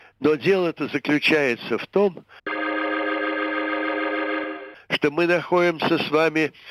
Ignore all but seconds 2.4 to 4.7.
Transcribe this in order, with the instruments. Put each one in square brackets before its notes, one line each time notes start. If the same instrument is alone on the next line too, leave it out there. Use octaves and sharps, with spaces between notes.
[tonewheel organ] D#4 G4 G#4 C5 C#5 F5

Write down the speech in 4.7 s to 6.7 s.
что мы находимся с вами,